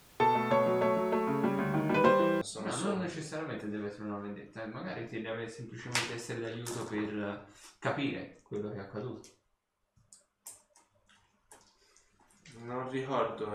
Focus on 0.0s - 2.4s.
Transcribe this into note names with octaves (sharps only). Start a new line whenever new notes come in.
B2 A4
A3
B2 C#5
F#3
A3 C#5
F#3
A3
C#3
G3
D2
D#3
G3
B4
G3 C5
E3